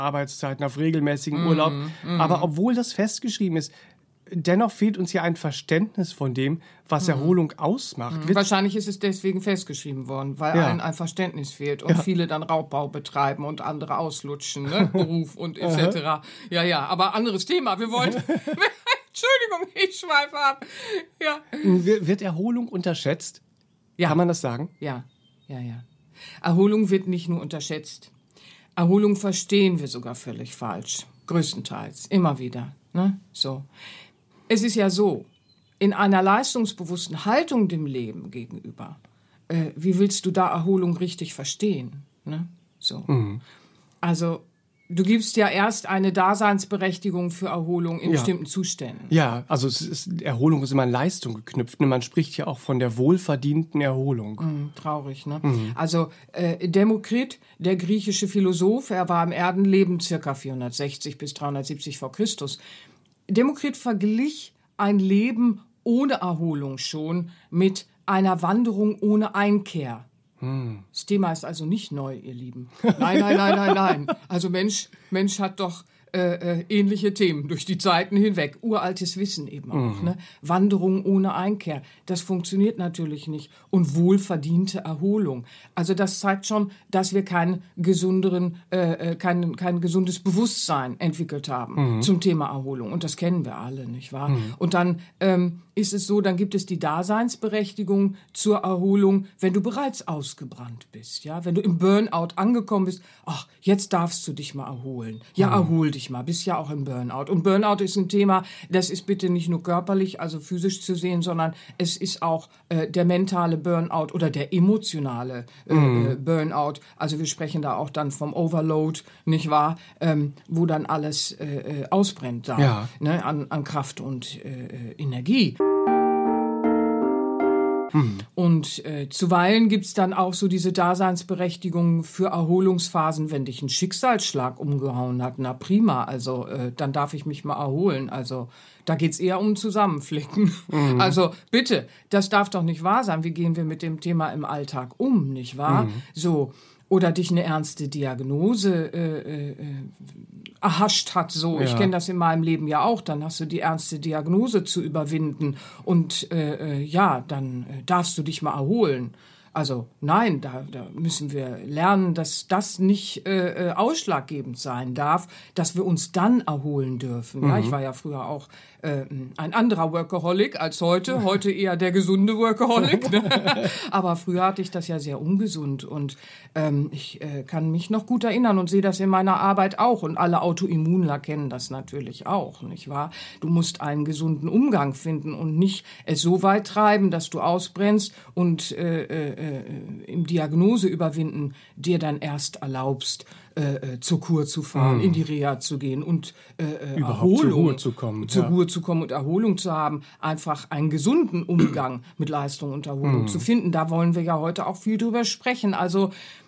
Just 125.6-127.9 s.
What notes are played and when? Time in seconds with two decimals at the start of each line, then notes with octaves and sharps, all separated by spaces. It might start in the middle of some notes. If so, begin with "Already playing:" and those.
Already playing: D#4 G4
125.87 A#3 D#4 G4 G5
126.25 A#3 D#4 A4
126.64 A#3 D#4 A4 F5
127.01 C4 D#4 G4
127.40 C4 D#4 G4 F5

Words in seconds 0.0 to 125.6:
Arbeitszeiten, auf regelmäßigen mm. Urlaub. Mm. Aber obwohl das festgeschrieben ist, dennoch fehlt uns hier ein Verständnis von dem, was mhm. Erholung ausmacht. Mhm. Wahrscheinlich ist es deswegen festgeschrieben worden, weil ja. ein, ein Verständnis fehlt und ja. viele dann Raubbau betreiben und andere auslutschen, ne? Beruf und etc. ja, ja, aber anderes Thema. Wir wollen. Entschuldigung, ich schweife ab. Ja. Wird Erholung unterschätzt? Ja. Kann man das sagen? Ja, ja, ja. Erholung wird nicht nur unterschätzt. Erholung verstehen wir sogar völlig falsch. Größtenteils. Immer wieder. Ne? So. Es ist ja so, in einer leistungsbewussten Haltung dem Leben gegenüber, äh, wie willst du da Erholung richtig verstehen? Ne? So. Mhm. Also Du gibst ja erst eine Daseinsberechtigung für Erholung in ja. bestimmten Zuständen. Ja, also ist, Erholung ist immer an Leistung geknüpft. Und man spricht ja auch von der wohlverdienten Erholung. Mhm, traurig, ne? Mhm. Also äh, Demokrit, der griechische Philosoph, er war im Erdenleben circa 460 bis 370 vor Christus. Demokrit verglich ein Leben ohne Erholung schon mit einer Wanderung ohne Einkehr. Hm. Das Thema ist also nicht neu, ihr Lieben. Nein, nein, nein, nein, nein. Also Mensch, Mensch hat doch äh, äh, ähnliche Themen durch die Zeiten hinweg. Uraltes Wissen eben auch. Mhm. Ne? Wanderung ohne Einkehr. Das funktioniert natürlich nicht. Und wohlverdiente Erholung. Also das zeigt schon, dass wir keinen gesünderen, äh, äh, kein, kein gesundes Bewusstsein entwickelt haben mhm. zum Thema Erholung. Und das kennen wir alle, nicht wahr? Mhm. Und dann ähm, ist es so, dann gibt es die Daseinsberechtigung zur Erholung, wenn du bereits ausgebrannt bist, ja, wenn du im Burnout angekommen bist, ach, jetzt darfst du dich mal erholen. Ja, mhm. erhol dich mal, bist ja auch im Burnout. Und Burnout ist ein Thema, das ist bitte nicht nur körperlich, also physisch zu sehen, sondern es ist auch äh, der mentale Burnout oder der emotionale äh. Äh, Burnout. Also wir sprechen da auch dann vom Overload, nicht wahr, ähm, wo dann alles äh, äh ausbrennt da, ja. ne, an, an Kraft und äh, Energie.